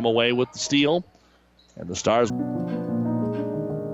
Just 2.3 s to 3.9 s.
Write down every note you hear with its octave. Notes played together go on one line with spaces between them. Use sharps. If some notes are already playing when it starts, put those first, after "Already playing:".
Already playing: B2 F#3 B3
D4
F3
B3
A#2
D#4
G#3
D4
D#3
D#3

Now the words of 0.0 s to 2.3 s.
away with the steal. And the Stars